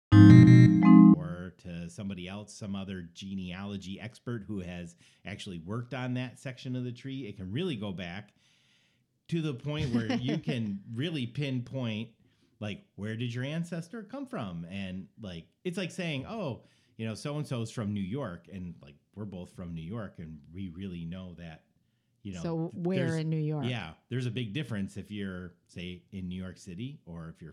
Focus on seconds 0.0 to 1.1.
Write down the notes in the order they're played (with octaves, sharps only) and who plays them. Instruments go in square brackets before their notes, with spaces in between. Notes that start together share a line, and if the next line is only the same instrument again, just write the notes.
[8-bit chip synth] G#2 [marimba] F3 G#3 C4 D#4
[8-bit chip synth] B2
B2
[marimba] F3 G#3 C4 D#4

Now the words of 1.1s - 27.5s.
or to somebody else some other genealogy expert who has actually worked on that section of the tree it can really go back to the point where you can really pinpoint like where did your ancestor come from? And like it's like saying oh you know so and so's from new york and like we're both from new york and we really know that you know So where in New York? yeah there's a big difference if you're say in new york city or if you're